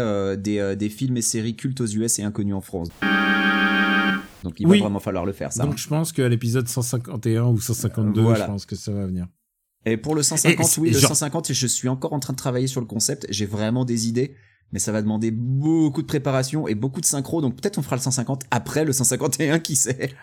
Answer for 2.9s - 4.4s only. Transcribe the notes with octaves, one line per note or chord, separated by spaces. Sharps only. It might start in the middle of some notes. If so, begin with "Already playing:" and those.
G3 G#3 C#4 D#4 G5 F6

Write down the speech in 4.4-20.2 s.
Donc il Oui. va vraiment falloir le faire, ça. Donc je pense qu'à l'épisode 151 ou 152, Voilà. je pense que ça va venir. Et pour le 150, Et- oui, le genre- 150, je suis encore en train de travailler sur le concept. J'ai vraiment des idées, mais ça va demander beaucoup de préparation et beaucoup de synchro. Donc peut-être on fera le 150 après le 151, qui sait.